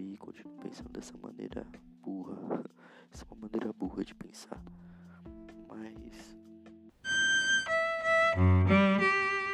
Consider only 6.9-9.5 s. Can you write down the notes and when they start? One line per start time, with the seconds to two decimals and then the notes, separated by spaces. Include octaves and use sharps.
7.05 G6
7.67 E5
8.02 E5
8.35 F#2
8.67 G3
9.00 G4